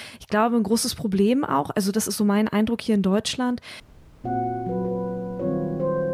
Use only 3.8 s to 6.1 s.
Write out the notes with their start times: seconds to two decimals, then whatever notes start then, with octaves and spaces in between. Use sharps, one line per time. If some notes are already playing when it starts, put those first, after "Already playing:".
4.24 A#2 C4 F4 F#4 F#5
4.66 F#3 B4
4.85 B4
5.39 D#3 G3 C4 F4 C#5
5.80 C5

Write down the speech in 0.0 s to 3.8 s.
ich glaube, ein großes Problem auch, also das ist so mein Eindruck hier in Deutschland,